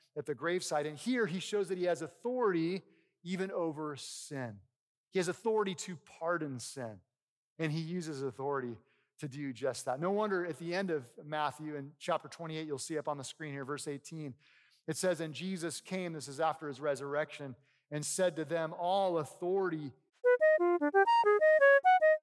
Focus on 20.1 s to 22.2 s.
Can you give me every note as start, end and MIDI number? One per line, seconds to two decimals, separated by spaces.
20.24 20.35 71
20.40 20.56 75
20.59 20.76 65
20.81 20.88 62
20.93 21.03 67
21.06 21.24 82
21.25 21.40 68
21.40 21.57 75
21.60 21.77 73
21.84 21.97 78
22.01 22.13 75